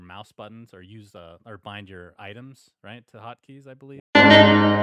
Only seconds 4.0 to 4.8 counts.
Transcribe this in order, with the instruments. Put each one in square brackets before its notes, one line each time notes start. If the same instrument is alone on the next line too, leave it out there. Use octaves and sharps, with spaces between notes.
[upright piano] G#2 [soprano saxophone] D4
[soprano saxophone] D#4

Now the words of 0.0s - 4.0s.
mouse buttons or use uh, or bind your items, right, to hotkeys, I believe.